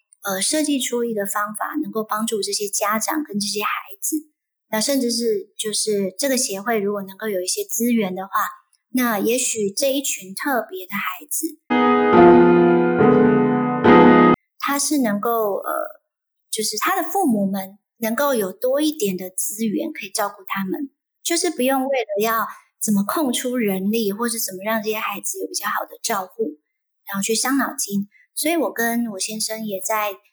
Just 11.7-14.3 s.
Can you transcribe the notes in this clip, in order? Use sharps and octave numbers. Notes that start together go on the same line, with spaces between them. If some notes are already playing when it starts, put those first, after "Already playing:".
Already playing: B3 D#4 G#4
F3 B3 F4
D3 G#3 B3
F3 G#3 B3 D#4 G#4